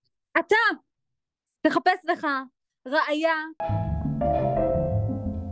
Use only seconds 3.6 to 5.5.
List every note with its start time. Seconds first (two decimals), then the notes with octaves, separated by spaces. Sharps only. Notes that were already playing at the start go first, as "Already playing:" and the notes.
Already playing: E5 G#5
3.69 G#2 E3
3.86 D2
4.04 D3 A3 C4
4.21 D2 D5 F5
4.31 E5
4.38 C3 G#3 D5 F5
4.56 F1 C5 E5
4.74 E2 D3 F3
4.92 G#2
5.09 G#3 C4
5.26 F2